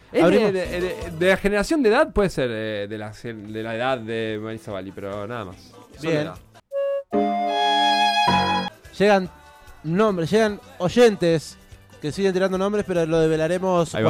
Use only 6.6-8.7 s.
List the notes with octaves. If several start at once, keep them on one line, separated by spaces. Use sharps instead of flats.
C#5
G#3 D4 F5
G#5
F#1 B5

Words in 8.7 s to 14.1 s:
Llegan nombres, llegan oyentes que siguen tirando nombres, pero lo develaremos Ahí va.